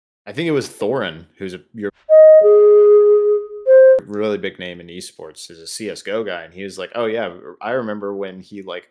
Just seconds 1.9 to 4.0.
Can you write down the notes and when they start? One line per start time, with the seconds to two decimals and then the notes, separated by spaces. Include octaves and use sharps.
2.09 D#5
2.43 G#4
3.67 C5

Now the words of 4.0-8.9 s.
really big name in esports, is a CS:GO guy, and he was like, "Oh yeah, I remember when he like